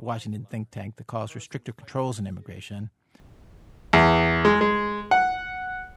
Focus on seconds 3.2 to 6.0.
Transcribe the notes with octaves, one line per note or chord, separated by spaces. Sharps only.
E2
G#3
G#3
F#5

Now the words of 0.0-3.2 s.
Washington think tank that calls for stricter controls on immigration.